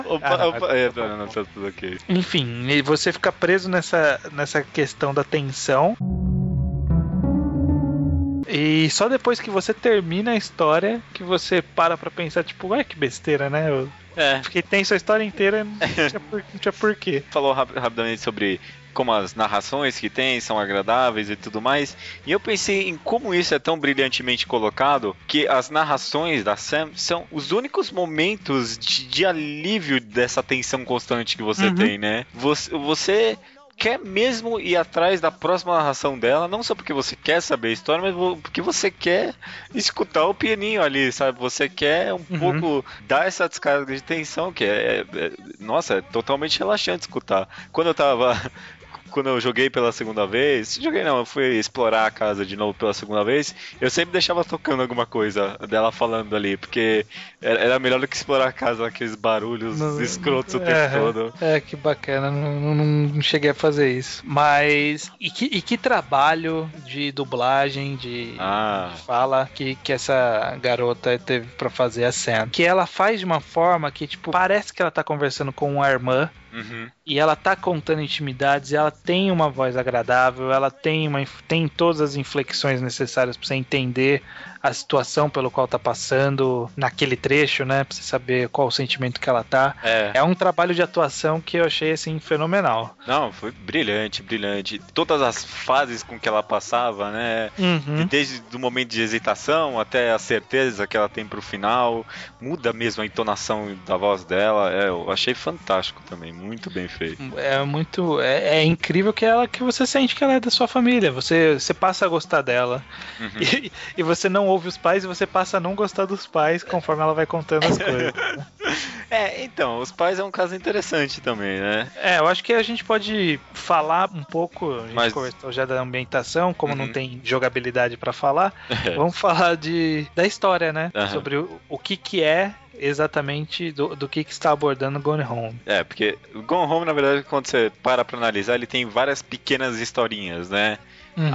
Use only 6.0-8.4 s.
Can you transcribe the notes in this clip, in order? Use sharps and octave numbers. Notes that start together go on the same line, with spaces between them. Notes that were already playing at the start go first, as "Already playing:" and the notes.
Already playing: C#3 F#3
D2
D2
C#3
C#3
D2
D2 E3
C#3
F#3
C#3 C#4
D4
D2
E2 C#4
D3 D4
D3 C#4
E2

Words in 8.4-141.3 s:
E só depois que você termina a história que você para pra pensar, tipo, ué, que besteira, né? Eu É, fiquei tenso a história inteira, não tinha, por, não tinha porquê. falou rap- rapidamente sobre como as narrações que tem são agradáveis e tudo mais. E eu pensei em como isso é tão brilhantemente colocado que as narrações da Sam são os únicos momentos de, de alívio dessa tensão constante que você Uhum. tem, né? Você, você quer mesmo ir atrás da próxima narração dela, não só porque você quer saber a história, mas porque você quer escutar o pianinho ali, sabe? Você quer um uhum. pouco dar essa descarga de tensão, que é, é, é, Nossa, é totalmente relaxante escutar. Quando eu tava quando eu joguei pela segunda vez, joguei não, eu fui explorar a casa de novo pela segunda vez, eu sempre deixava tocando alguma coisa dela falando ali, porque era melhor do que explorar a casa, aqueles barulhos não, escrotos o tempo é, todo. É, que bacana, não, não, não, cheguei a fazer isso. Mas, e que, e que trabalho de dublagem, de, ah. de fala que, que essa garota teve para fazer a cena. Que ela faz de uma forma que, tipo, parece que ela tá conversando com uma irmã, Uhum. E ela tá contando intimidades, ela tem uma voz agradável, ela tem, uma, tem todas as inflexões necessárias para você entender a situação pelo qual tá passando naquele trecho, né? Pra você saber qual o sentimento que ela tá. É. é um trabalho de atuação que eu achei assim fenomenal. Não, foi brilhante, brilhante. Todas as fases com que ela passava, né? Uhum. Desde o momento de hesitação até a certeza que ela tem pro final, muda mesmo a entonação da voz dela. É, eu achei fantástico também, muito bem feito. É muito, é, é incrível que ela que você sente que ela é da sua família. Você, você passa a gostar dela uhum. e, e você não ouve os pais e você passa a não gostar dos pais conforme ela vai contando as coisas. é, então, os pais é um caso interessante também, né? É, eu acho que a gente pode falar um pouco, a gente Mas... conversou já da ambientação, como uhum. não tem jogabilidade para falar, vamos falar de da história, né? Uhum. Sobre o, o que que é exatamente do, do que, que está abordando Gone Home. É, porque Gone Home, na verdade, quando você para pra analisar, ele tem várias pequenas historinhas, né? Uhum.